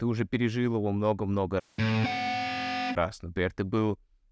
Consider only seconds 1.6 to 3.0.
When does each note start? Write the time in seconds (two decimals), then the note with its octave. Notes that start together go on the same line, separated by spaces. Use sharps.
1.79 A2
2.04 C4 F#5